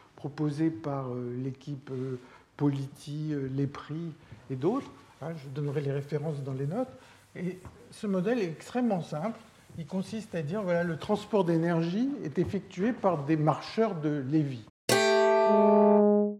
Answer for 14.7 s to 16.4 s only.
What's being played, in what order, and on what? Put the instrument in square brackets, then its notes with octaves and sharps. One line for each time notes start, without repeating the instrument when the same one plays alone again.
[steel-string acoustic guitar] A3 G4
[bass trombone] G#3